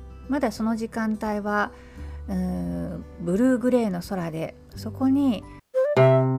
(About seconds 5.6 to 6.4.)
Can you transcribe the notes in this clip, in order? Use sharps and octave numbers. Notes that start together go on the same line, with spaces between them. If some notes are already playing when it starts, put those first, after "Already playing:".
C5
D5
C3 E5